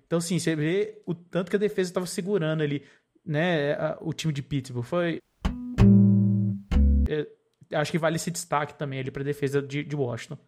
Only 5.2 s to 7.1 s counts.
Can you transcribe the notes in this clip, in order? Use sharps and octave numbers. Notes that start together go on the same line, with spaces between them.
B3
A2 G3
C#2 B3